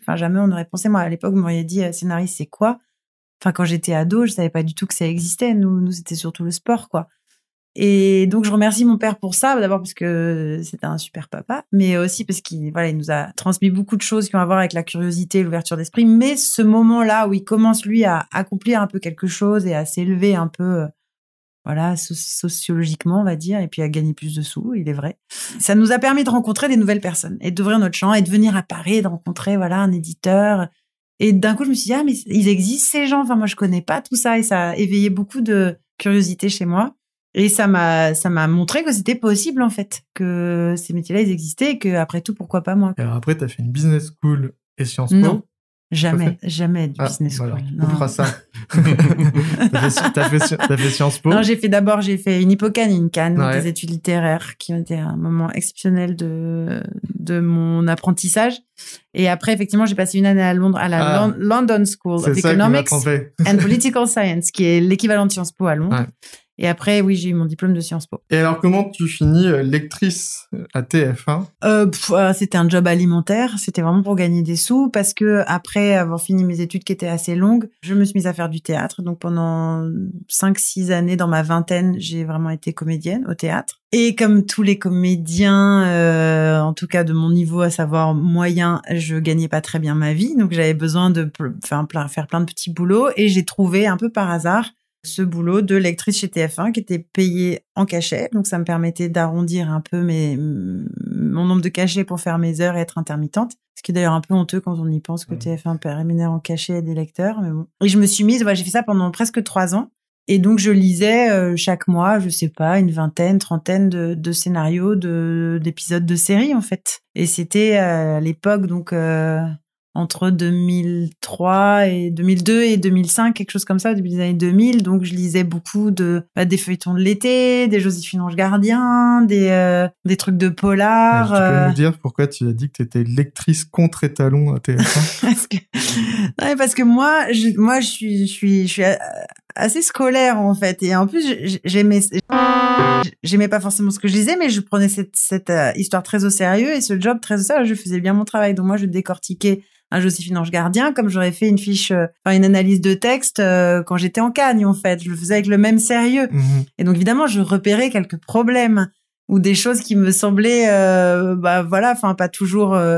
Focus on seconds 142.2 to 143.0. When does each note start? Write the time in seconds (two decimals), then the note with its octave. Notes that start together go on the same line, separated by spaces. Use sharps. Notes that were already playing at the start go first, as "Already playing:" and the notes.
142.32 B3 C4
142.79 C3